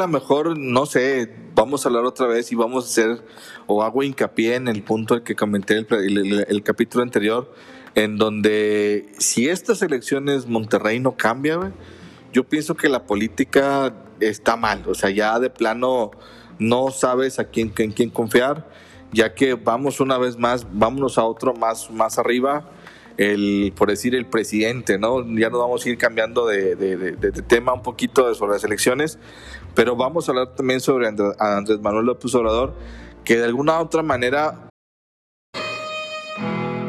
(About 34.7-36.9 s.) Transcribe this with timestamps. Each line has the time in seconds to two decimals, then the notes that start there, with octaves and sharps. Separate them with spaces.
35.54 D#5
36.37 B2 E3 G#3